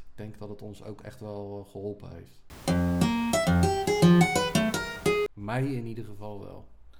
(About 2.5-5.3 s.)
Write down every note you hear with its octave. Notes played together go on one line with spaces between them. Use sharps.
F2
A#3
E5
F2
G4
G#4
F3
F#5
B4
A3
A#4
G#4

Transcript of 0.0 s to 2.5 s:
Ik denk dat het ons ook echt wel geholpen heeft.